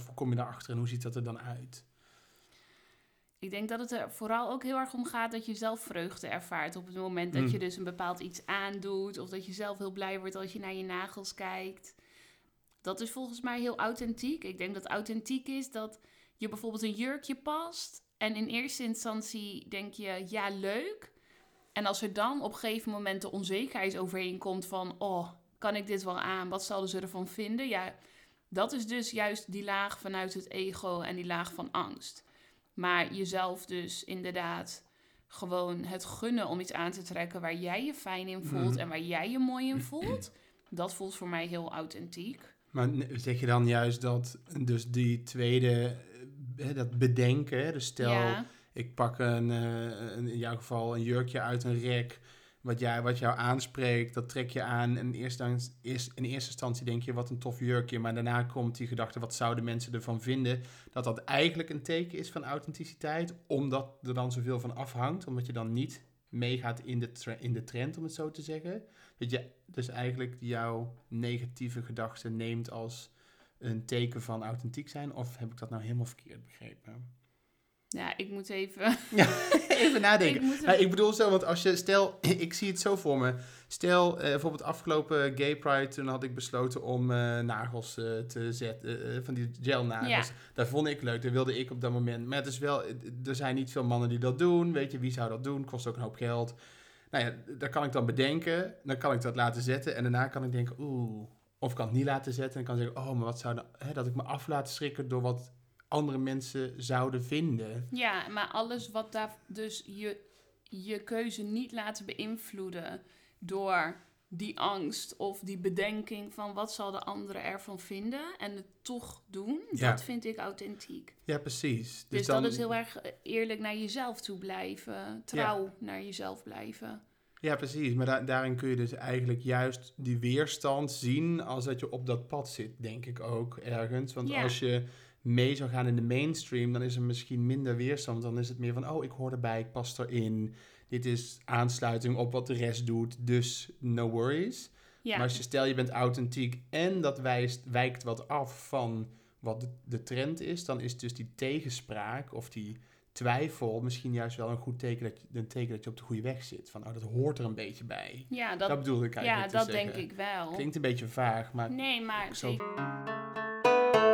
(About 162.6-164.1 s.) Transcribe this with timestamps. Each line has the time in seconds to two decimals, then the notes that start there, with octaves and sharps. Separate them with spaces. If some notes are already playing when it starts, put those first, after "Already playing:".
Already playing: F#3 G#3
162.77 C#3
163.07 A3
163.36 A3
163.64 A3 B3 B4
163.93 A2 A3 A4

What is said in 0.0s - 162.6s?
Hoe kom je daarachter en hoe ziet dat er dan uit? Ik denk dat het er vooral ook heel erg om gaat dat je zelf vreugde ervaart op het moment dat Mm. je dus een bepaald iets aandoet. Of dat je zelf heel blij wordt als je naar je nagels kijkt. Dat is volgens mij heel authentiek. Ik denk dat authentiek is dat je bijvoorbeeld een jurkje past. En in eerste instantie denk je, ja, leuk. En als er dan op een gegeven moment de onzekerheid overheen komt van... oh, kan ik dit wel aan? Wat zouden ze ervan vinden? Ja, dat is dus juist die laag vanuit het ego en die laag van angst. Maar jezelf dus inderdaad gewoon het gunnen om iets aan te trekken waar jij je fijn in voelt Mhm. en waar jij je mooi in voelt, dat voelt voor mij heel authentiek. Maar zeg je dan juist dat dus die tweede, eh, dat bedenken, dus stel ja, ik pak een, eh, een- in jouw geval een jurkje uit een rek wat, jij, wat jou aanspreekt, dat trek je aan. En in eerste, is, in eerste instantie denk je, wat een tof jurkje. Maar daarna komt die gedachte, wat zouden mensen ervan vinden? Dat dat eigenlijk een teken is van authenticiteit. Omdat er dan zoveel van afhangt. Omdat je dan niet meegaat in de, in de trend, om het zo te zeggen. Dat je dus eigenlijk jouw negatieve gedachten neemt als een teken van authentiek zijn. Of heb ik dat nou helemaal verkeerd begrepen? Ja, ik moet even... Even nadenken. Ik moet ik bedoel zo, want als je, stel, ik zie het zo voor me. Stel, eh, bijvoorbeeld afgelopen Gay Pride, toen had ik besloten om eh, nagels eh, te zetten, van die gelnagels. Ja. Dat vond ik leuk, dat wilde ik op dat moment. Maar het is wel, er zijn niet veel mannen die dat doen. Weet je, wie zou dat doen? Kost ook een hoop geld. Nou ja, dat kan ik dan bedenken. Dan kan ik dat laten zetten. En daarna kan ik denken, oeh. Of ik kan het niet laten zetten. En kan zeggen, oh, maar wat zou dan... Hè, dat ik me af laat schrikken door wat andere mensen zouden vinden. Ja, maar alles wat daar... Dus je, je keuze niet laten beïnvloeden door die angst of die bedenking van wat zal de andere ervan vinden en het toch doen, Ja. dat vind ik authentiek. Ja, precies. Dus, dan- dat is heel erg eerlijk naar jezelf toe blijven, trouw naar jezelf blijven. Ja, precies. Maar da- daarin kun je dus eigenlijk juist die weerstand zien als dat je op dat pad zit, denk ik ook ergens. Want Ja. als je mee zou gaan in de mainstream, dan is er misschien minder weerstand. Dan is het meer van, oh, ik hoor erbij, ik pas erin. Dit is aansluiting op wat de rest doet, dus no worries. Ja, Maar als je stel je bent authentiek en dat wijst, wijkt wat af van wat de, de trend is, dan is dus die tegenspraak of die twijfel misschien juist wel een goed teken dat je, een teken dat je op de goede weg zit. Van, oh, dat hoort er een beetje bij. ja, Dat, dat, bedoelde ik ja, eigenlijk dat te denk ik wel. Klinkt een beetje vaag, maar Nee, maar zo zeker.